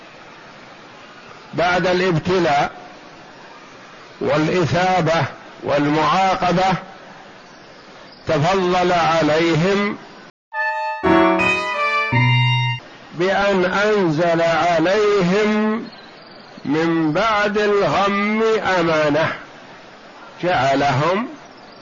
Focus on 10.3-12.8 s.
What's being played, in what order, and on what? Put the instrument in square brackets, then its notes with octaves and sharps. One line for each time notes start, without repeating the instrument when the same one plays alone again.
[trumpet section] D#5 A5
[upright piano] F#3 E4 F#4 [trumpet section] D4 C#5 D5
[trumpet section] G#3 D#5 B5 [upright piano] D#7
[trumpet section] A3 D5
[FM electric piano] B2 C7 [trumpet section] A#5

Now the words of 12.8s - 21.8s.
بأن أنزل عليهم من بعد الغم أمانة جعلهم